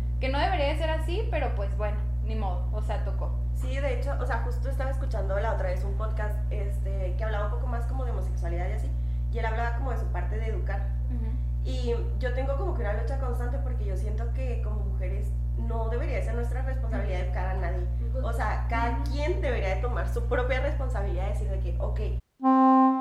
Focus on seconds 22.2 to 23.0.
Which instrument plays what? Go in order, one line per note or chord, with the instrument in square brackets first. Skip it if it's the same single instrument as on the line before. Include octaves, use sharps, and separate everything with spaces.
[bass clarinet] C4